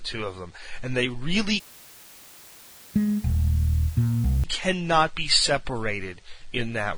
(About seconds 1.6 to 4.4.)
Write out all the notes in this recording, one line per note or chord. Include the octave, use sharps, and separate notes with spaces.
G#3
D#1
A#2
C2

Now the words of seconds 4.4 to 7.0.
cannot be separated in that